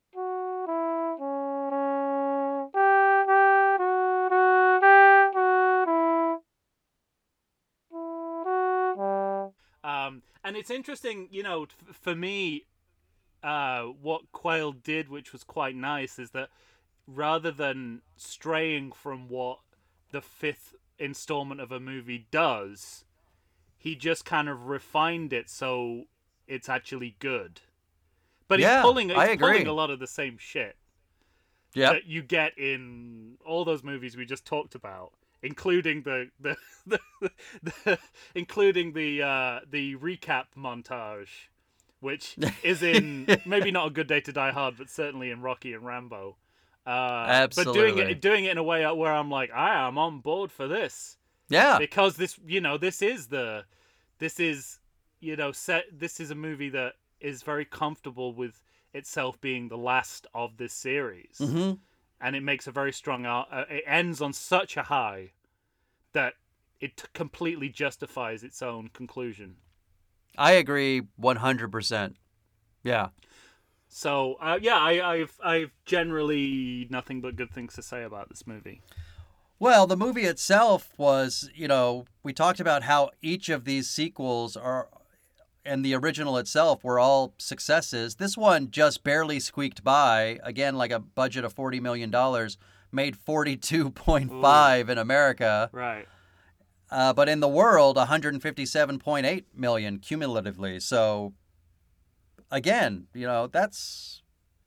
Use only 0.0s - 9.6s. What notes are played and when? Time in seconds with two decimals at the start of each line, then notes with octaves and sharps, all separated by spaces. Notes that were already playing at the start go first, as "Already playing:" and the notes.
0.16 F#4
0.67 E4
1.20 C#4
1.71 C#4
2.75 G4
3.27 G4
3.79 F#4
4.30 F#4
4.82 G4
5.35 F#4
5.86 E4
7.93 E4
8.45 F#4
8.98 G3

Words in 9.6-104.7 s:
um, and it's interesting, you know, f- for me, uh, what Quale did, which was quite nice, is that rather than straying from what the fifth installment of a movie does, he just kind of refined it so it's actually good. But Yeah, he's pulling, he's I pulling agree. a lot of the same shit Yep. that you get in all those movies we just talked about, including the the, the, the, including the uh, the recap montage, which is in maybe not a good day to die hard, but certainly in Rocky and Rambo. Uh, But doing it doing it in a way where I'm like, I am on board for this Yeah. because this you know this is the this is you know set this is a movie that is very comfortable with itself being the last of this series hmm and it makes a very strong uh, it ends on such a high that it t- completely justifies its own conclusion I agree 100%. Yeah. so uh, yeah I, i've i've generally nothing but good things to say about this movie Well, the movie itself was, you know, we talked about how each of these sequels are and the original itself were all successes. This one just barely squeaked by. Again, like a budget of $40 million, made 42.5 in America. right Uh, but in the world, 157.8 million cumulatively. So again, you know, that's